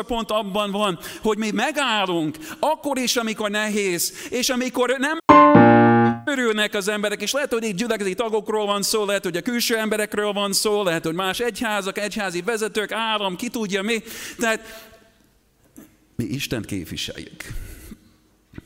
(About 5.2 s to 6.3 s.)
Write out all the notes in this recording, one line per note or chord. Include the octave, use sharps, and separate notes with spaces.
D4 C6
A#2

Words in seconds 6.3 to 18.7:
örülnek az emberek, és lehet, hogy itt gyülekezeti tagokról van szó, lehet, hogy a külső emberekről van szó, lehet, hogy más egyházak, egyházi vezetők, állam, ki tudja mi. Tehát mi Isten képviseljük.